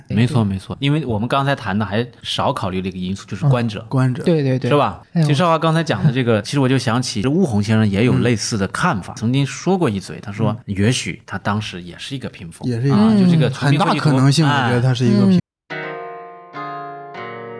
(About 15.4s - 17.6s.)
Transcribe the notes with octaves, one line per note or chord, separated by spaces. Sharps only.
D#3 F#3 E5 F#5
F3
D3 F4 G#4
A#2 F#3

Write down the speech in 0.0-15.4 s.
没错。没错，因为我们刚才谈的还少考虑了一个因素，就是观者，观者，对对对，是吧？其实少华刚才讲的这个， 其实我就想起，这巫红先生也有类似的看法，曾经说过一嘴，他说，也许他当时也是一个屏风，也是一个，就这个很大可能性，我觉得他是一个平。